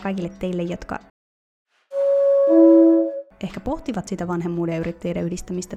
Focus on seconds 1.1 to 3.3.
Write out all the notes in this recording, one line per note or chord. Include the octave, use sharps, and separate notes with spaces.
C#5
E4